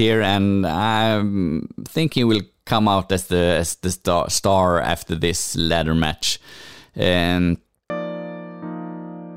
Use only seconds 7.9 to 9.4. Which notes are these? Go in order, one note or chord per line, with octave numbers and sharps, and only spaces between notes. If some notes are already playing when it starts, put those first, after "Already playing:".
Already playing: F3 A#3 D#4 D5
F3 A#3 D#4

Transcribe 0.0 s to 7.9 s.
here, and I think he will come out as the as the star, star after this ladder match. And